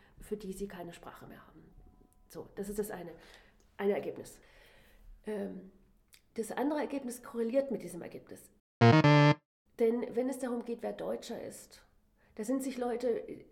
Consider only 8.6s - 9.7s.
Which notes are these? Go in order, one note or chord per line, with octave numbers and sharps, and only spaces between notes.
A#2
D#3
D3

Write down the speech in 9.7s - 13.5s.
Denn wenn es darum geht, wer Deutscher ist, da sind sich Leute,